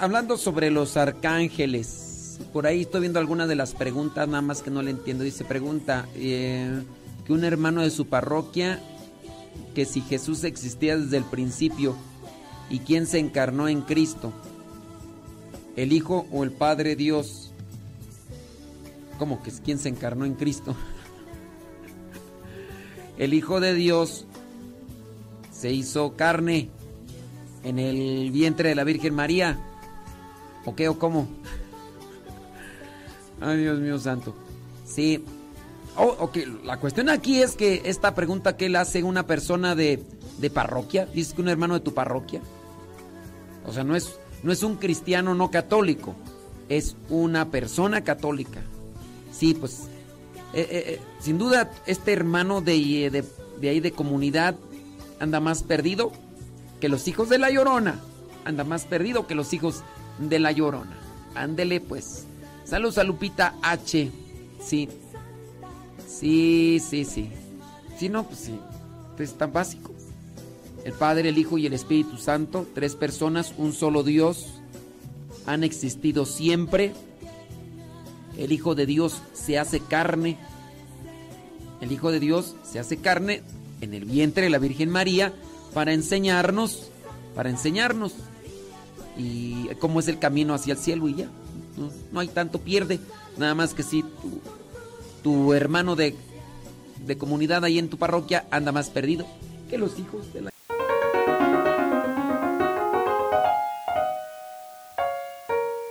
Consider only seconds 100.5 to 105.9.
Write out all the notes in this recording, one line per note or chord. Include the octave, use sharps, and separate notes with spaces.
A#4
C5
A#4 C#5
A#4 C#5
F#4 A#4
D#4 F#4
C#4 F4
D#4 F#4
D#4 F#4
C#4 F4
C4 D#4
C4
C#4
C4 D#4
C#4 F4
D#4 F#4
F4 G#4
F#4 A#4
G#4 C5
G#4 C5
D#5 F#5
F5 G#5
F5
D#5 F#5
C#5 F5
A#4 C#5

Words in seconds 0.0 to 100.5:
hablando sobre los arcángeles. Por ahí estoy viendo algunas de las preguntas, nada más que no le entiendo. Dice, pregunta, eh, que un hermano de su parroquia, que si Jesús existía desde el principio y quién se encarnó en Cristo, el Hijo o el Padre Dios. ¿Cómo que es quién se encarnó en Cristo? El Hijo de Dios se hizo carne en el vientre de la Virgen María. ¿O qué o cómo? Ay, Dios mío santo. Sí. Oh, ok, la cuestión aquí es que esta pregunta que le hace una persona de, de parroquia, dice que un hermano de tu parroquia. O sea, no es, no es un cristiano no católico, es una persona católica. Sí, pues, eh, eh, eh, sin duda, este hermano de, de, de ahí de comunidad anda más perdido que los hijos de la llorona. Anda más perdido que los hijos de la llorona. Ándele pues. Saludos a Lupita H. Sí. Sí, sí, sí. Sí, no, pues sí. Es tan básico. El Padre, el Hijo y el Espíritu Santo, tres personas, un solo Dios, han existido siempre. El Hijo de Dios se hace carne. El Hijo de Dios se hace carne en el vientre de la Virgen María para enseñarnos, para enseñarnos y cómo es el camino hacia el cielo y ya. No, hay tanto pierde, nada más que si tu, tu hermano de, de comunidad ahí en tu parroquia anda más perdido que los hijos de la